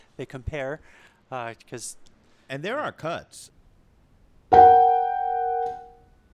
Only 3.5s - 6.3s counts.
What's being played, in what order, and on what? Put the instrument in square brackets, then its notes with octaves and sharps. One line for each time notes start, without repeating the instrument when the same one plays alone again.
[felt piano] A#4 F#5 G5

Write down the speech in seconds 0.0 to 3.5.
they compare because And there are cuts.